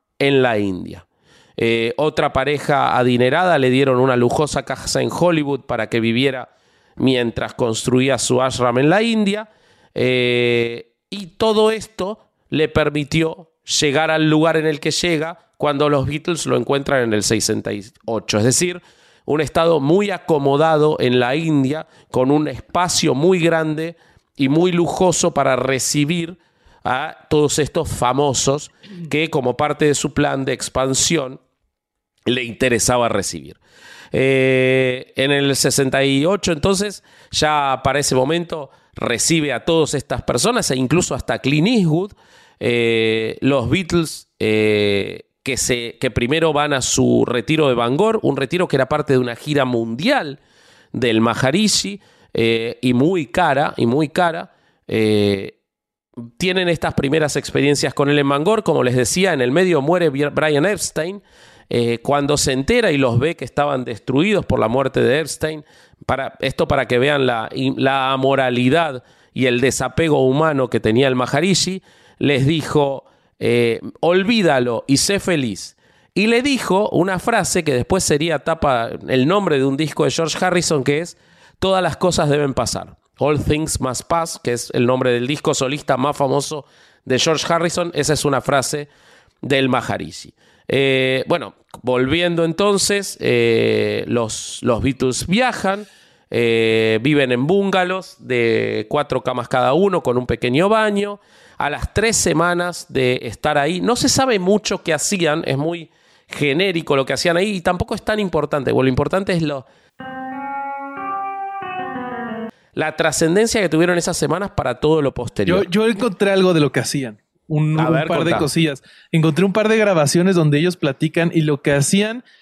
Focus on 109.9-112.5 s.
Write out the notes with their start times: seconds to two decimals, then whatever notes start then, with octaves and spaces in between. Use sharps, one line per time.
110.00 C4
110.32 C#4
110.97 G4
111.62 F#4
111.79 C4
111.95 B3
112.12 A#3
112.28 A3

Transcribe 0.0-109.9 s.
en la India. Eh, otra pareja adinerada le dieron una lujosa casa en Hollywood para que viviera mientras construía su ashram en la India. Eh, y todo esto le permitió llegar al lugar en el que llega cuando los Beatles lo encuentran en el 68. Es decir, un estado muy acomodado en la India, con un espacio muy grande y muy lujoso para recibir a todos estos famosos que como parte de su plan de expansión le interesaba recibir. Eh, en el 68 entonces ya para ese momento recibe a todas estas personas e incluso hasta Clint Eastwood. Eh, los Beatles eh, que, se, que primero van a su retiro de Bangor, un retiro que era parte de una gira mundial del Maharishi eh, y muy cara, y muy cara. Eh, tienen estas primeras experiencias con él en Bangor. Como les decía, en el medio muere Brian Epstein. Eh, cuando se entera y los ve que estaban destruidos por la muerte de Epstein, para, esto para que vean la, la amoralidad y el desapego humano que tenía el Maharishi, les dijo, eh, olvídalo y sé feliz. Y le dijo una frase que después sería tapa el nombre de un disco de George Harrison que es, todas las cosas deben pasar. All Things Must Pass, que es el nombre del disco solista más famoso de George Harrison. Esa es una frase del Maharishi. Eh, bueno, volviendo entonces, eh, los, los, Beatles viajan, eh, viven en bungalows de cuatro camas cada uno con un pequeño baño. A las tres semanas de estar ahí, no se sabe mucho qué hacían, es muy genérico lo que hacían ahí y tampoco es tan importante. lo importante es lo,